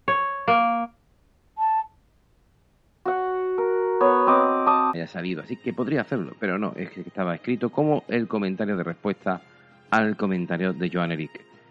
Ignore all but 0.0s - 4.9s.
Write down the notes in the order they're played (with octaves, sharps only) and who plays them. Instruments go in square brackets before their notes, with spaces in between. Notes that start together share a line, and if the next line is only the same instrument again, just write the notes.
[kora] C#5
A#3
[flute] A5
[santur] F#4 F#5
A#4
B3 C#5
C4 D#5 D6
A5 D6 D#6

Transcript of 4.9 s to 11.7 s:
haya salido, así que podría hacerlo, pero no, es que estaba escrito como el comentario de respuesta al comentario de Joan Eric.